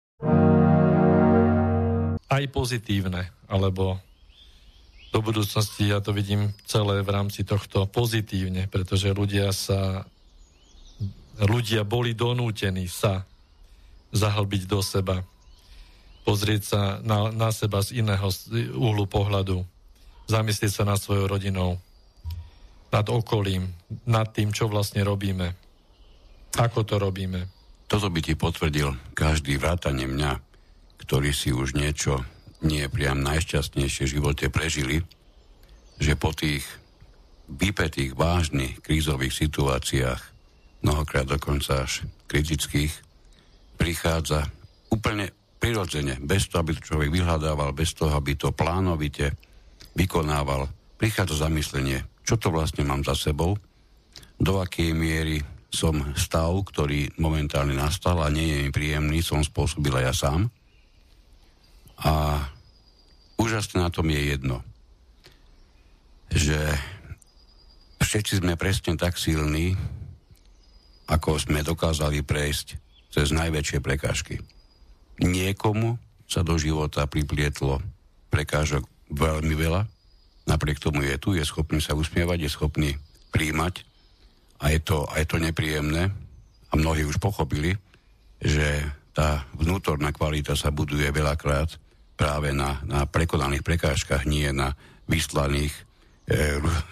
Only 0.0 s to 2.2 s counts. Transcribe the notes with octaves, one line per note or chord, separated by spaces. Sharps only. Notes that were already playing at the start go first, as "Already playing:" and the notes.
F#2 D#3 F#3 A#3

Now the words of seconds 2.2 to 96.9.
aj pozitívne, alebo do budúcnosti ja to vidím celé v rámci tohto pozitívne, pretože ľudia sa ľudia boli donútení sa zahlbiť do seba, pozrieť sa na, na seba z iného uhlu pohľadu, zamyslieť sa nad svojou rodinou, nad okolím, nad tým, čo vlastne robíme, ako to robíme. Toto by ti potvrdil každý vrátane mňa, ktorý si už niečo nie priam najšťastnejšie v živote prežili, že po tých vypetých, vážnych krízových situáciách mnohokrát dokonca až kritických, prichádza úplne prirodzene, bez toho, aby to človek vyhľadával, bez toho, aby to plánovite vykonával, prichádza zamyslenie, čo to vlastne mám za sebou, do akej miery som stav, ktorý momentálne nastal a nie je mi príjemný, som spôsobila ja sám. A úžasné na tom je jedno, že všetci sme presne tak silní, ako sme dokázali prejsť cez najväčšie prekážky. Niekomu sa do života priplietlo prekážok veľmi veľa, napriek tomu je tu, je schopný sa usmievať, je schopný príjmať. A je to, a je to nepríjemné. A mnohí už pochopili, že tá vnútorná kvalita sa buduje veľakrát práve na, na prekonaných prekážkach, nie na vyslaných e,